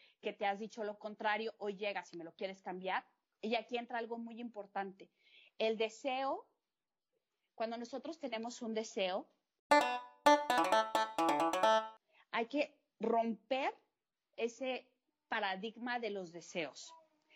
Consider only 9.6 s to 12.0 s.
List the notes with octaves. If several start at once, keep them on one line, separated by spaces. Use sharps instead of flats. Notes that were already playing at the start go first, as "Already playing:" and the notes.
D4
B3
D4
B3
E3
F#3
A3
A3
E3
D3
E3
F#3
A3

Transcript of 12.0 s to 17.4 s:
hay que romper ese paradigma de los deseos.